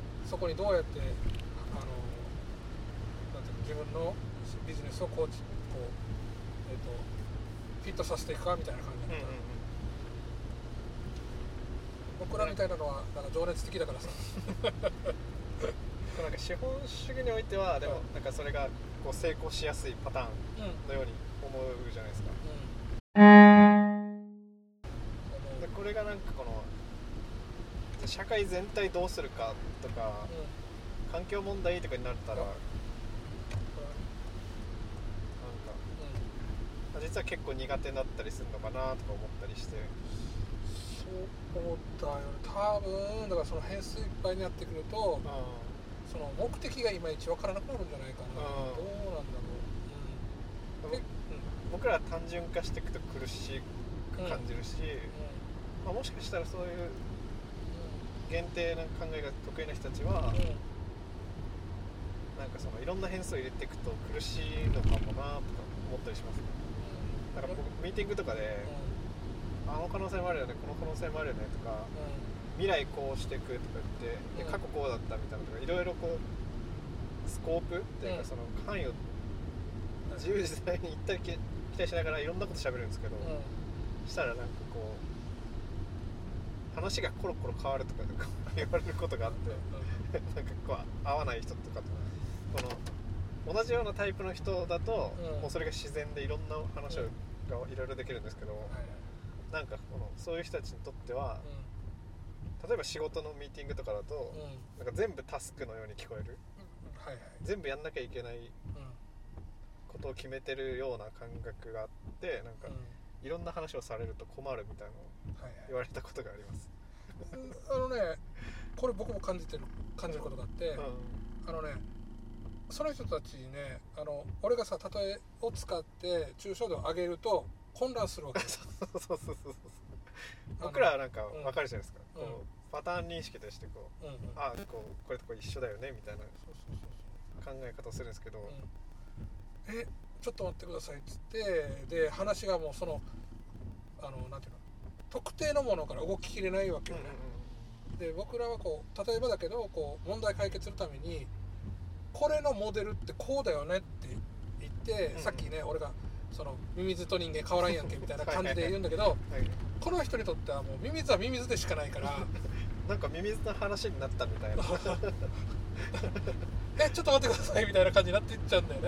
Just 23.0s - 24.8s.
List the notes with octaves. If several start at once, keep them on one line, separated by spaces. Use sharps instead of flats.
G#3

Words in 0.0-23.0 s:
そこにどうやってあのなんていうの自分のビジネスをこうこう、えーと、フィットさせていくかみたいな感じだった、うんうん。僕らみたいなのはなんか情熱的だからさなんか資本主義においてはでもなんかそれがこう成功しやすいパターンのように思うじゃないですか、